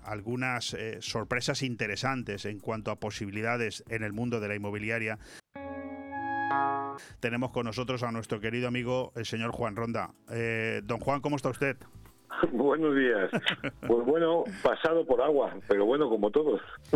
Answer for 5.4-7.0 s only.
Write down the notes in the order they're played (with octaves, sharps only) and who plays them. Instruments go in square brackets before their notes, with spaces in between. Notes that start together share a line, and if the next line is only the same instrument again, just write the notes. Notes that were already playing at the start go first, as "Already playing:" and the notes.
[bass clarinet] F2 [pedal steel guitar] C#4
[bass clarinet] A2 [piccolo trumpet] G#5
[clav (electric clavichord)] C#3